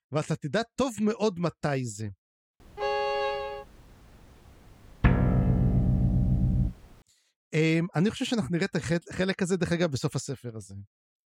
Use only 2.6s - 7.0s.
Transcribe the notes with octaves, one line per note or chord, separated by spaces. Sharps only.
G#4 C#5
F1 B1 G2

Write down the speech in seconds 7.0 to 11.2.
Um, אני חושב שאנחנו נראה את החלק הזה, דרך אגב, בסוף הספר הזה.